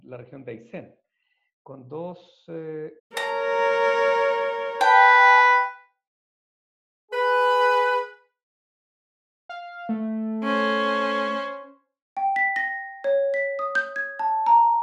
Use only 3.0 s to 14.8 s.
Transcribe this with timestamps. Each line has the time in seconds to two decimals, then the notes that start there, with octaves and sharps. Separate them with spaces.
3.17 A#4 C#5 A#5
4.81 B4 G5 A5
7.12 G#4 B4
9.49 F5
9.89 A3
10.43 C#4 C5
12.17 G5
12.36 B6
12.56 A#6
13.04 C#5
13.34 B6
13.59 D#6
13.75 G6
13.96 G#6
14.19 A5
14.46 A#5